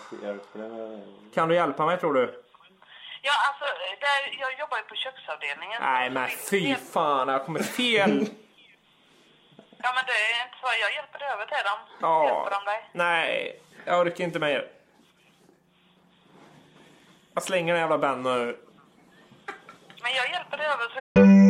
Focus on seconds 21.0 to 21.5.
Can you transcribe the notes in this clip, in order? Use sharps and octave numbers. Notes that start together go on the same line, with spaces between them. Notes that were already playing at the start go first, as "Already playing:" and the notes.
G3 B4